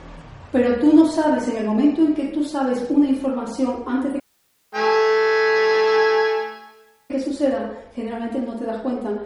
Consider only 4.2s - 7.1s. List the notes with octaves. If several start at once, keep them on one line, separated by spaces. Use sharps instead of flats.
A3 G#5